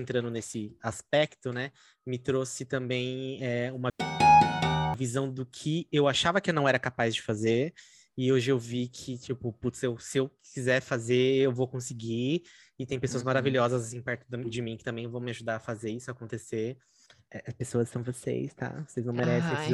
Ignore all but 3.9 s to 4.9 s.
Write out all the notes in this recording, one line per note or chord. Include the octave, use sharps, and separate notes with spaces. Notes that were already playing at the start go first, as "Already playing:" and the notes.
D#2 F#5
D#2 G#5
D#2 F#5
D#2 F#5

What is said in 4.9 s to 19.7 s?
visão do que eu achava que eu não era capaz de fazer. E hoje eu vi que, tipo, putz, eu- se eu quiser fazer, eu vou conseguir. E tem pessoas Uhum. maravilhosas assim perto de mim que também vão me ajudar a fazer isso acontecer. É, as pessoas são vocês, tá? Vocês não merecem esses Ai.